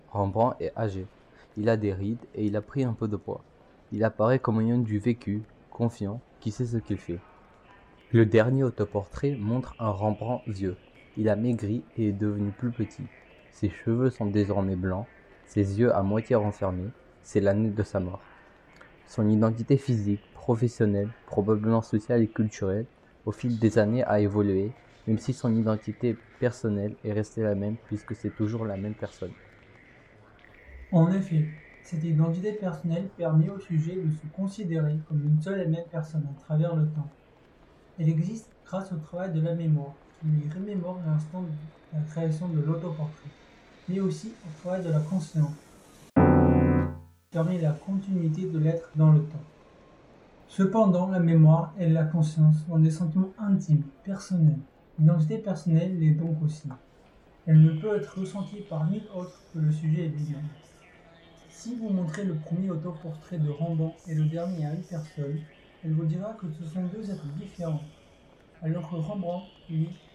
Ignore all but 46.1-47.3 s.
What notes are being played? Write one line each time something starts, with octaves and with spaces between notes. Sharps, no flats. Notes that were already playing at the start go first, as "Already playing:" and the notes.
F2 D3 F#3 B3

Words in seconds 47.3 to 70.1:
permet la continuité de l'être dans le temps. Cependant, la mémoire et la conscience sont des sentiments intimes, personnels. L'identité personnelle l'est donc aussi. Elle ne peut être ressentie par nul autre que le sujet lui-même. Si vous montrez le premier autoportrait de Rembrandt et le dernier à une personne, elle vous dira que ce sont deux êtres différents, alors que Rembrandt, lui,